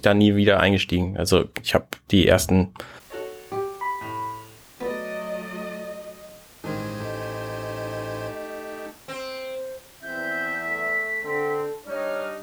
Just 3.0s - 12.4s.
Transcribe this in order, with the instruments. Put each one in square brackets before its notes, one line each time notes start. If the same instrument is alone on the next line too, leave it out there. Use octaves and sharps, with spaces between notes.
[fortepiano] F#4 A4 C#5
[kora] G4
[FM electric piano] B5
[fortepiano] A2
[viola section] F#3 A3 D#5 [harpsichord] B3 [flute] D5
[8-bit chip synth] A1 C5 G#5 [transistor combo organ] G2 G#3 [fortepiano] D#3
[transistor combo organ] A3 G4 [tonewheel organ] D#4
[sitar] C4
[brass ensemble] E2 E5 [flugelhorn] C4 [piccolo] G6
[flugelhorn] A3 [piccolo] B6
[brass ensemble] D3 C4 [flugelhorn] A4
[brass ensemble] G3 D4 D#4 [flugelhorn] C#5 [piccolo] F6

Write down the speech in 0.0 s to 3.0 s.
da nie wieder eingestiegen. Also ich habe die ersten